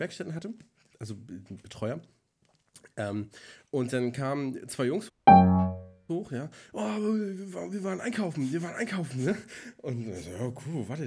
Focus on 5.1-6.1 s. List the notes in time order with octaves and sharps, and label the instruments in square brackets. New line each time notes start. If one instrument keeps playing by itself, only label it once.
[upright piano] F#2 G5